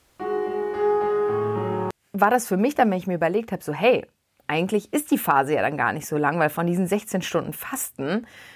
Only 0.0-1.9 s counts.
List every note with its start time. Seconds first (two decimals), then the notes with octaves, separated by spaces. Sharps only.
0.20 G#3 F#4
0.46 G#3
0.73 G#3 G#4
1.01 G#3 G#4
1.28 A2
1.55 F#3